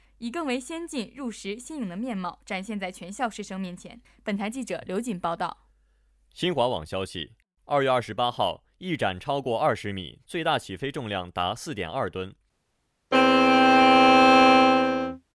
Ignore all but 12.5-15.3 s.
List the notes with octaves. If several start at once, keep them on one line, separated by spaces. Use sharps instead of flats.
E2 C4